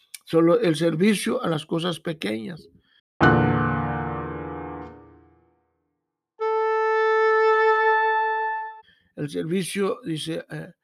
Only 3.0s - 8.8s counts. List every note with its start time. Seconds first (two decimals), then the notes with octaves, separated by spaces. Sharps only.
3.21 E2 A#2 D3 F#6
6.41 A4 A5